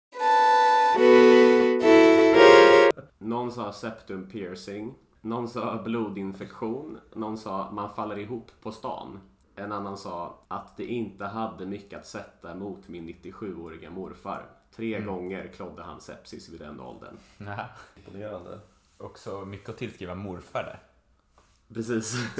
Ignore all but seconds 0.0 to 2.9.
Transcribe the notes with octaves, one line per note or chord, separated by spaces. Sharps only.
B4 A5
B3 F#4 A4 B4
E4 F#4 A4 E5
F4 G4 G#4 A#4 C5 C#5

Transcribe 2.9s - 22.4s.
någon sa septum piercing. Någon sa blodinfektion. Någon sa man faller ihop på stan. En annan sa att det inte hade mycket att sätta mot min 97-åriga morfar. Tre gånger klodde han sepsis vid den åldern. Imponerande. Också mycket att tillskriva morfar där. Precis.